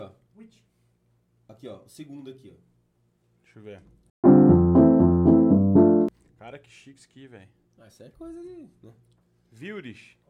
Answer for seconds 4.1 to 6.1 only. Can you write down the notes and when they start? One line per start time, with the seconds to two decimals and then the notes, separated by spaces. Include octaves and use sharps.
4.24 D3 G3 C4 F4
4.49 F2
4.75 E3 A3 C4 E4
5.00 F2
5.25 E3 A3 C4 E4
5.50 G2
5.75 F3 A3 D4 F4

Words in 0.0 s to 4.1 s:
ó. Aqui, ó. O segundo aqui, ó. Deixa eu ver.